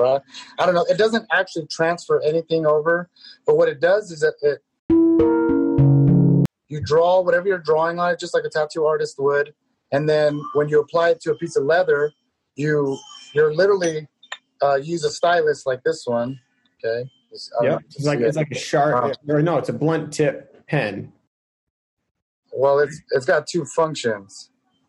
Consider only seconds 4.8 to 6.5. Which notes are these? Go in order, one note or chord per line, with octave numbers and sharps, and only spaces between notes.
E4
A#4
C#4
C#3
F3